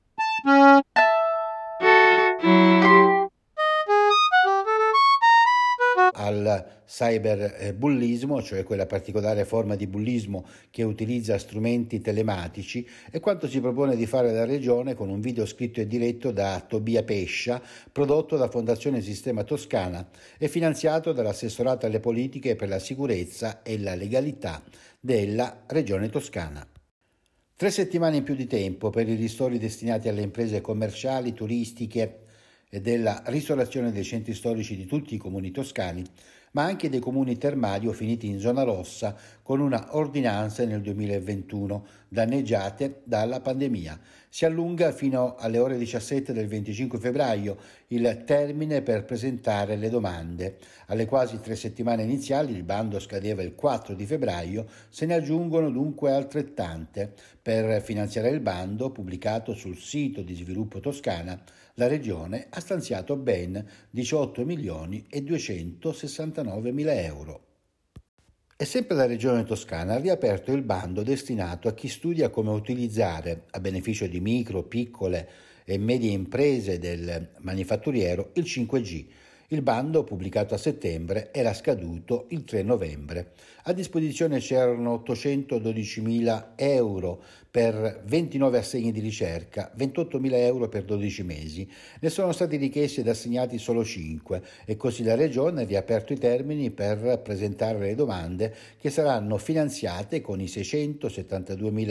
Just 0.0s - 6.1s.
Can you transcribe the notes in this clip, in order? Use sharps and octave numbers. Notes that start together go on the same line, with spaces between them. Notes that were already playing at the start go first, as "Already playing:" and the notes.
A5
C#4
E5 A5
F#4 A4
F#3 E4
G4 C6
D#5
G#4
D#6
F#5
G4
A4
A4
C#6
A#5
B5
B4
F#4